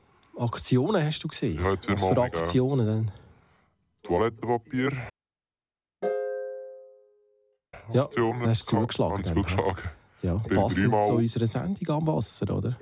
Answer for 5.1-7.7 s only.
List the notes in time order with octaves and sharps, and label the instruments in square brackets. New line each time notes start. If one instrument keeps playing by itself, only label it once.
[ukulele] G#4 C5 F5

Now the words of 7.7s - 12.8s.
Ja, Aktionen. hast du zugeschlagen dann, zugeschlagen. Ja, passend zu unserer Sendung am Wasser, oder?